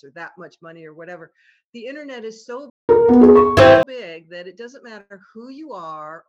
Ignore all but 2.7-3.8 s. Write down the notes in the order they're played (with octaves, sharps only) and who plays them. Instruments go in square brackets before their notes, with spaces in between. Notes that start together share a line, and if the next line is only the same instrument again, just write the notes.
[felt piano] A#4
B3
G#4
C#6
[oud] E3 C4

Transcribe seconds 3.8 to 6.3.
big that it doesn't matter who you are